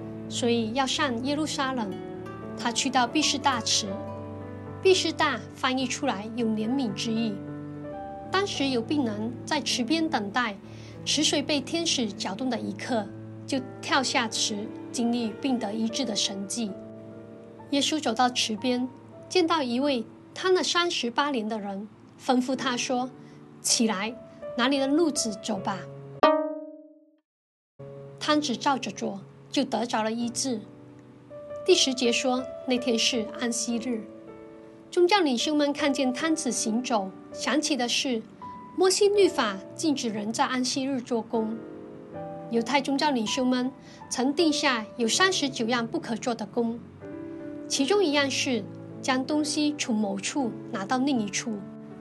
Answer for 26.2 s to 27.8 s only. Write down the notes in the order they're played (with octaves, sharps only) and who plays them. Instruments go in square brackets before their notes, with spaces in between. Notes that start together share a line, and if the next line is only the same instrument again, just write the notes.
[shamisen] D4 D#4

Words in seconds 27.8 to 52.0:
瘫子照着做，就得着了医治。第十节说，那天是安息日，宗教领袖们看见瘫子行走，想起的是。摩西律法禁止人在安息日做工。犹太宗教领袖们曾定下有三十九样不可做的工，其中一样是将东西从某处拿到另一处。